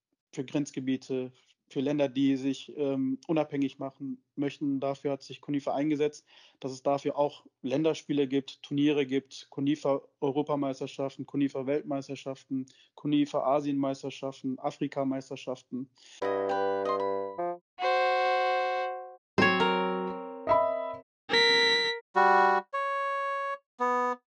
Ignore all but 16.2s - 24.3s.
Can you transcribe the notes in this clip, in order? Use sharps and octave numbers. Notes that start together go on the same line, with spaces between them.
G2 E4 F#4 D#5
G4 B4
D#5 C6
B5
F3
F#4 C5
F#3 C4 C#5
A#4
D#5 E5 B5
A#4 B6
G3 F#4
C#5
B3